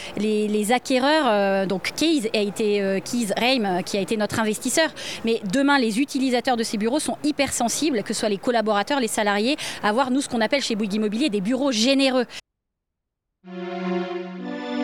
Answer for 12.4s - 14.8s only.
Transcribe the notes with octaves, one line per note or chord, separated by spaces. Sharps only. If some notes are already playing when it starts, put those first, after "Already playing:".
F#3 F4
B3 D4 A6